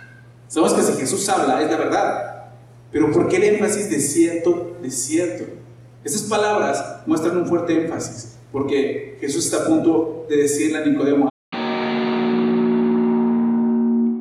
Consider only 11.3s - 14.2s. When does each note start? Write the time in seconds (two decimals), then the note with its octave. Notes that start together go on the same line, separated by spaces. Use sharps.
11.53 A#3 D#4 F#4 A#4 C#5 G5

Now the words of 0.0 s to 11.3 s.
Sabemos que si Jesús habla, es la verdad. Pero ¿por qué el énfasis de cierto, de cierto? Esas palabras muestran un fuerte énfasis, porque Jesús está a punto de decirle a Nicodemo